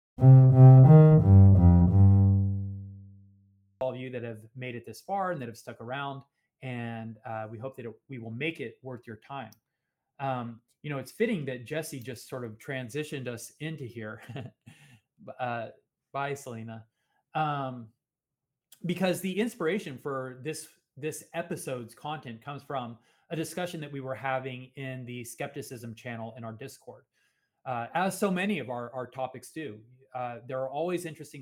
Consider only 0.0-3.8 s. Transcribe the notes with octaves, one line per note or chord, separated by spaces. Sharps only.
C3
C3
D#3
G2
F2
G2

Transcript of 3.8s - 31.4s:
all of you that have made it this far and that have stuck around. And uh, we hope that it, we will make it worth your time um, you know, it's fitting that Jesse just sort of transitioned us into here. uh, bye, Selena. Um, because the inspiration for this this episode's content comes from a discussion that we were having in the skepticism channel in our Discord. Uh, as so many of our, our topics do, uh, there are always interesting